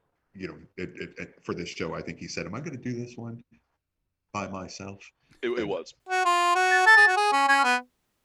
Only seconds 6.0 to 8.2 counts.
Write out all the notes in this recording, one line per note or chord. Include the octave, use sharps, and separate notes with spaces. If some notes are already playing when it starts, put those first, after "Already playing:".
F#4
F4
F#4
A6
A4 A6
G#4
F#4
G#4
C#4
C#4 G#6
F6
B3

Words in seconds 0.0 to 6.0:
you know, it, it, it, for this show, I think he said, "Am I going to do this one by myself?" It, it was.